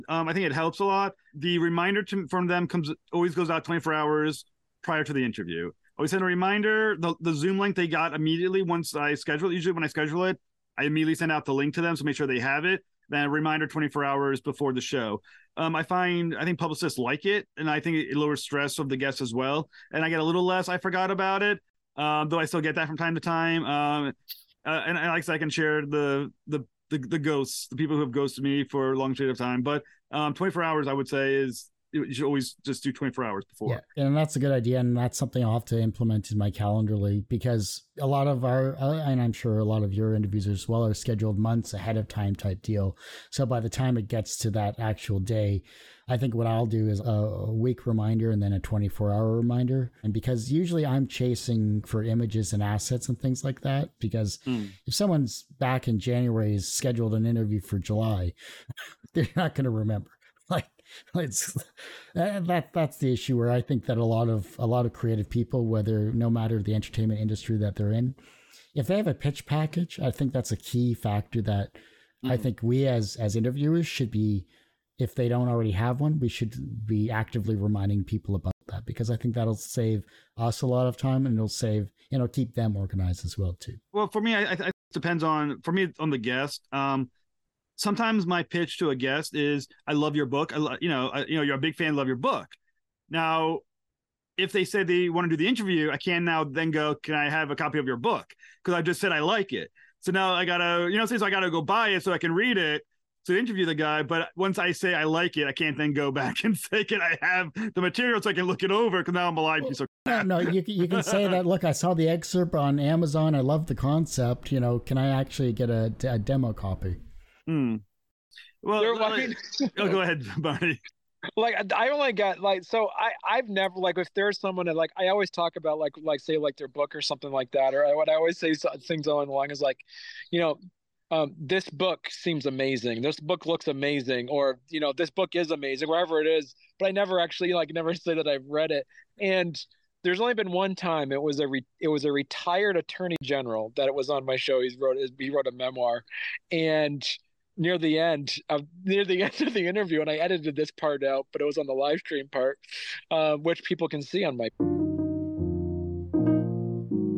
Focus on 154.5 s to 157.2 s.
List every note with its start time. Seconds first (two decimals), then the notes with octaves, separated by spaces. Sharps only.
154.60 F#2 D3 F#3 D4 F4
154.79 D#4
154.98 D#4
155.37 F2 D3 F3
156.13 A#2 F3 D#4
156.26 D#4
156.91 G#2 D#3 F#3